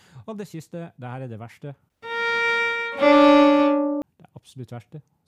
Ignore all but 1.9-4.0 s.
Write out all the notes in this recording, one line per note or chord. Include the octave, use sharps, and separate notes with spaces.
A#4
C#4 D4